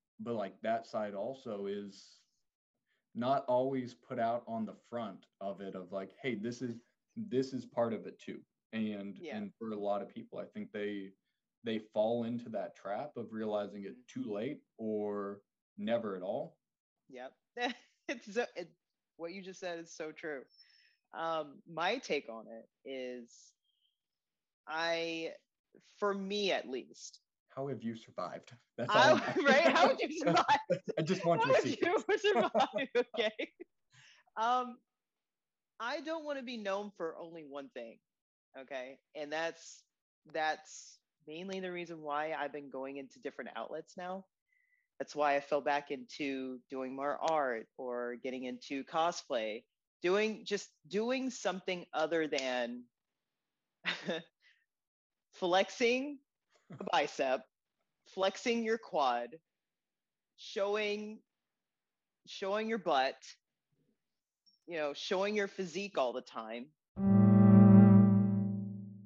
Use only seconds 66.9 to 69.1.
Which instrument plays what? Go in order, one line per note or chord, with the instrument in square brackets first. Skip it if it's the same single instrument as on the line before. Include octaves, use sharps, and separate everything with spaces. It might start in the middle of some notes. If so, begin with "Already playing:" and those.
[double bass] A2 G3